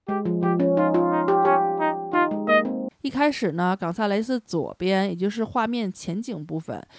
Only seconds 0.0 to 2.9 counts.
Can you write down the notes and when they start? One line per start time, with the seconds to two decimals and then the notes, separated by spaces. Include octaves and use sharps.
0.08 G#3 G4
0.25 F3
0.43 F3 G4
0.60 C#4
0.77 D#4 F4
0.94 F4
1.11 D#4
1.28 G4
1.45 C#4 G4
1.80 D#4
2.13 D#4 F4
2.31 G#3
2.48 A#3 D#5
2.65 C4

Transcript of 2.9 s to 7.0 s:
一开始呢，冈萨雷斯左边，也就是画面前景部分，